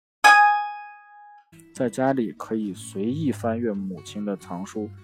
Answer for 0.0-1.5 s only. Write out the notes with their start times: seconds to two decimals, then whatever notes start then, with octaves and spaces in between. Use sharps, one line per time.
0.24 G#5 D#6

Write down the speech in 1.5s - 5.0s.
在家里可以随意翻阅母亲的藏书。